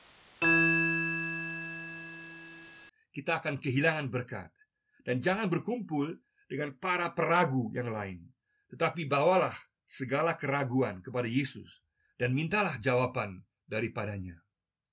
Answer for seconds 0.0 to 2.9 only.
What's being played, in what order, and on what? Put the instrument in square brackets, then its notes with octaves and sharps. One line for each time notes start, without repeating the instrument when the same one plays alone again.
[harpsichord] E3 [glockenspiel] G#6 E7